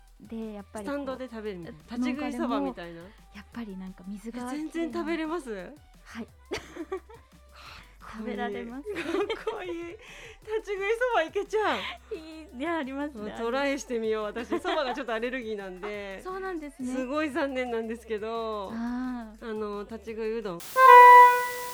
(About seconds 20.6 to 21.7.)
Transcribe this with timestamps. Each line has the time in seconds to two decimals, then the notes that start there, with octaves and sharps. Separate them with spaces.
20.77 C5
20.88 B4